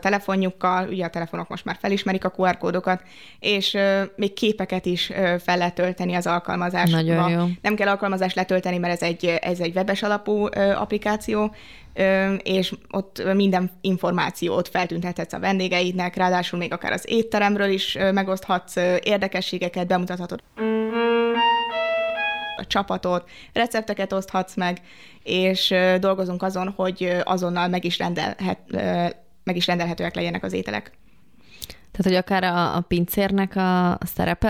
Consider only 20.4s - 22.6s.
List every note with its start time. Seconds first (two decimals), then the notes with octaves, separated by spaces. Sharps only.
20.57 A3
20.92 A#3
21.36 A#5
21.71 E5
22.17 G#5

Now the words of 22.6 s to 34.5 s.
a csapatot, recepteket oszthatsz meg, és dolgozunk azon, hogy azonnal meg is, rendelhet, meg is rendelhetőek legyenek az ételek. Tehát, hogy akár a, a pincérnek a szerepe,